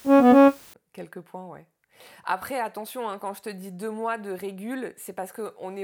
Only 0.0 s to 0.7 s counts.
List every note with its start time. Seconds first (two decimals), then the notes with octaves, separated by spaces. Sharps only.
0.07 C#4
0.19 B3
0.31 C#4